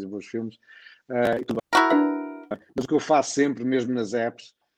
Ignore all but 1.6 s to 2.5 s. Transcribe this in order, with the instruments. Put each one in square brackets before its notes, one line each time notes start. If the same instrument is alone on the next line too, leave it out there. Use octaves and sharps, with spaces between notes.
[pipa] E4 F#4 A#4
[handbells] D4 B4 E5